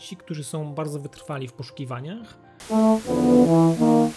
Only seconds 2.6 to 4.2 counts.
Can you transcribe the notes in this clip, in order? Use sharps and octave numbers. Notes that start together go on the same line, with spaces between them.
A3 A4
E2 D3 F3 B3
E3
D#3 A#3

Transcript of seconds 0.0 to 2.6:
ci, którzy są bardzo wytrwali w poszukiwaniach,